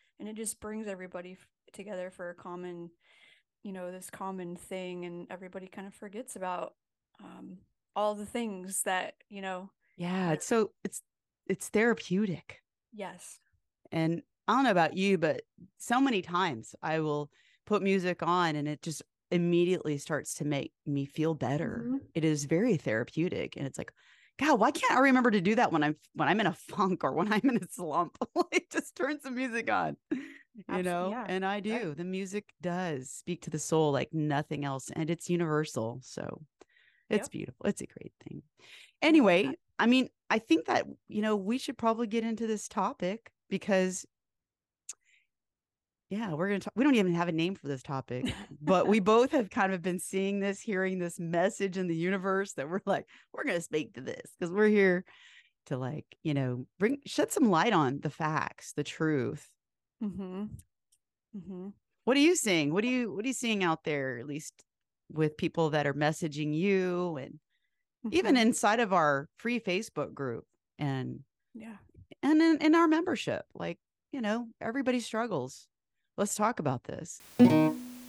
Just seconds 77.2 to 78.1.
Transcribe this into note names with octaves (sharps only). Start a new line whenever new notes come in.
B3
F#3
D#3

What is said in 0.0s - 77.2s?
and it just brings everybody f- together for a common, you know, this common thing. And everybody kind of forgets about um, all the things that, you know. Yeah. It's so, it's, it's therapeutic. Yes. And I don't know about you, but so many times I will put music on and it just immediately starts to make me feel better. Mm-hmm. It is very therapeutic. And it's like, God, why can't I remember to do that when I'm when I'm in a funk or when I'm in a slump? like just turn some music on. You Absolutely, know, yeah. and I do. Right. The music does speak to the soul like nothing else, and it's universal. So it's yep. beautiful. It's a great thing. Anyway, I mean, I think that, you know, we should probably get into this topic because yeah, we're going to talk. We don't even have a name for this topic, but we both have kind of been seeing this, hearing this message in the universe that we're like, we're going to speak to this because we're here to like, you know, bring, shed some light on the facts, the truth. Mm-hmm. Mm-hmm. What are you seeing? What are you, what are you seeing out there, at least with people that are messaging you and mm-hmm. even inside of our free Facebook group and, yeah. And in, in our membership, like, you know, everybody struggles let's talk about this.